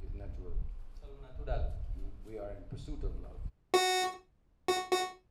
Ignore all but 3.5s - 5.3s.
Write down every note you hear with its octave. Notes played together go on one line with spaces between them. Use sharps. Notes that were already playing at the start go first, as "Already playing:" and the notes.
F#4
F#4
F#4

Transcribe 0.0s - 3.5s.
It's natural. es algo natural. Mm. We are in pursuit of love.